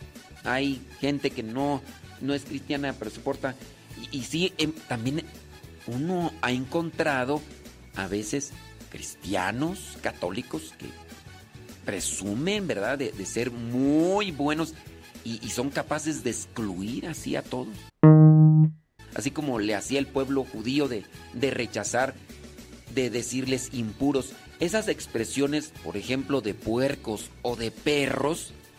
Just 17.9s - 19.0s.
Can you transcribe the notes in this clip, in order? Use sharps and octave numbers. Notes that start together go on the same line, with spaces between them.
D#3